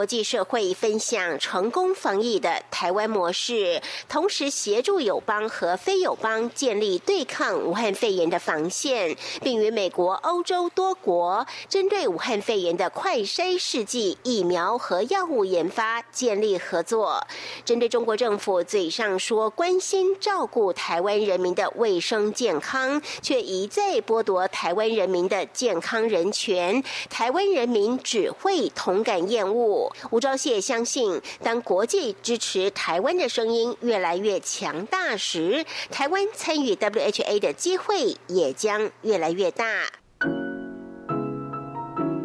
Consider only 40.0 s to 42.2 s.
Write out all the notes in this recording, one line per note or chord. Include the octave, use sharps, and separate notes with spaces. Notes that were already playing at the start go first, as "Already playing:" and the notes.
F#3 A#3 C#4 E4 F#6
C#3 G#3 B3 E4 E6
E6
A#5
D#3 F#3 C#4 E4 E6